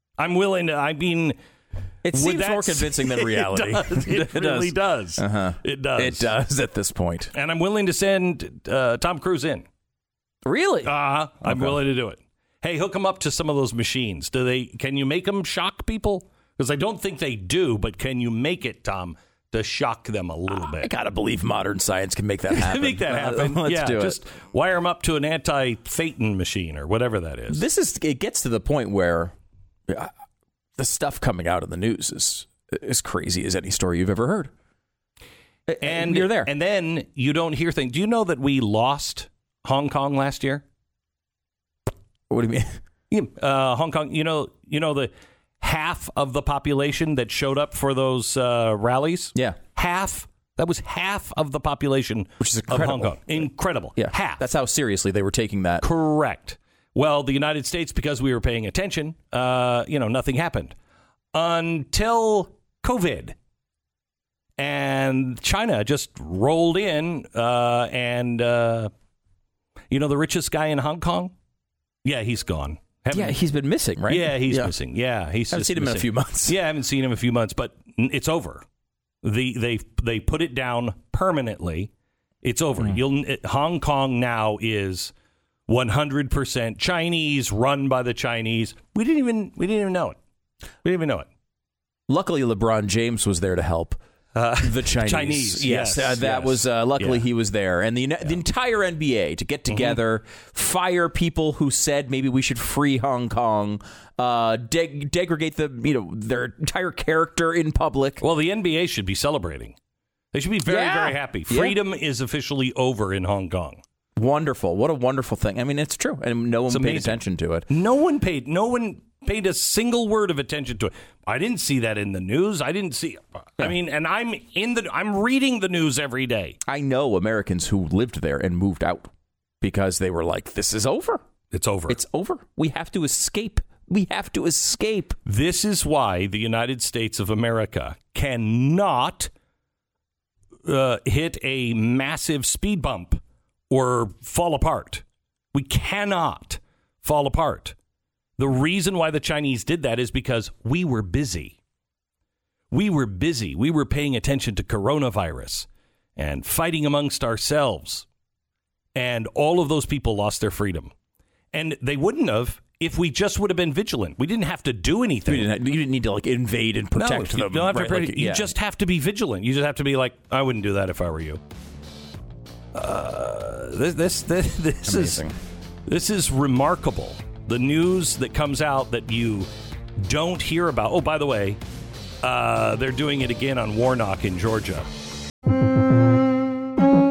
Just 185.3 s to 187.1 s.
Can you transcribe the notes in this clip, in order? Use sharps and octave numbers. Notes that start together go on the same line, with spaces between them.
G2 C4
G#2
G#2
A#2
F3 C#4
E3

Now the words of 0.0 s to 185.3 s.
I'm willing to I mean It seems more convincing than reality. It, does. It really does. Uh-huh. It does. It does at this point. And I'm willing to send uh, Tom Cruise in. Really? Uh, I'm willing to do it. Hey, hook them up to some of those machines. Do they? Can you make them shock people? Because I don't think they do. But can you make it, Tom, to shock them a little bit. I gotta believe modern science can make that happen. make that happen. Let's yeah, do it. just wire them up to an anti-Thetan machine or whatever that is. This is it gets to the point where uh, the stuff coming out in the news is as crazy as any story you've ever heard. and you're there. And then you don't hear things. Do you know that we lost Hong Kong last year? what do you mean? Uh, Hong Kong. You know. You know the half of the population that showed up for those uh, rallies. Yeah. half. That was half of the population, Which is of Hong incredible. Kong. Incredible. Yeah, half. That's how seriously they were taking that. correct. Well, the United States, because we were paying attention, uh, you know, nothing happened until COVID, and China just rolled in, uh, and uh, you know, the richest guy in Hong Kong. Yeah, he's gone. Haven't- Yeah, he's been missing, right? yeah, he's missing. Yeah, he's I haven't seen him in a few months. Yeah, I haven't seen him in a few months, but it's over. The they they put it down permanently. It's over. Hmm. You'll it, Hong Kong now is 100% Chinese, run by the Chinese. We didn't even we didn't even know it. We didn't even know it. Luckily, LeBron James was there to help. The Chinese, Uh, Chinese, yes, yes, uh, that yes. was uh, luckily Yeah. he was there, and the the entire NBA to get together, fire people who said maybe we should free Hong Kong, uh, deg- degradate the you know their entire character in public. Well, the NBA should be celebrating They should be very, Yeah. very happy. Yeah. Freedom is officially over in Hong Kong. Wonderful. What a wonderful thing. I mean, it's true. And no one It's paid amazing. attention to it. No one paid. No one paid a single word of attention to it. I didn't see that in the news. I didn't see. I mean, and I'm in the. I'm reading the news every day. I know Americans who lived there and moved out because they were like, this is over. It's over. It's over. We have to escape. We have to escape. This is why the United States of America cannot uh, hit a massive speed bump or fall apart. We cannot fall apart. The reason why the Chinese did that is because we were busy. We were busy. We were paying attention to coronavirus and fighting amongst ourselves. And all of those people lost their freedom. And they wouldn't have if we just would have been vigilant. We didn't have to do anything. You didn't, you didn't need to like invade and protect you them. don't have to right? protect- Like, you yeah. just have to be vigilant. You just have to be like, I wouldn't do that if I were you. Uh, this this this, this is this is remarkable. The news that comes out that you don't hear about. Oh, by the way, uh, they're doing it again on Warnock in Georgia.